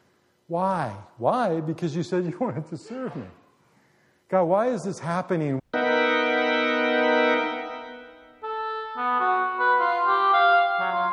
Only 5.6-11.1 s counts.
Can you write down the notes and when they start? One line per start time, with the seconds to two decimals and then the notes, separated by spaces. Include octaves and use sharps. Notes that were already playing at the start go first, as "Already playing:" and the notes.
5.74 B3 D#4 A#4 E5 F#5 G5
8.43 A4
8.97 B3
9.20 F#4
9.59 B4
9.80 F4
10.06 G4
10.34 F5
10.80 F#3
10.92 F4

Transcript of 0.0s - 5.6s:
Why? Why? Because you said you wanted to serve me. God, why is this happening?